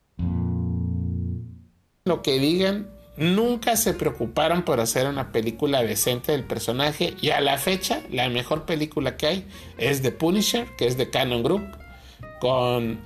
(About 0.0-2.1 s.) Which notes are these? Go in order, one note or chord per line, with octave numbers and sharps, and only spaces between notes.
F2 A#2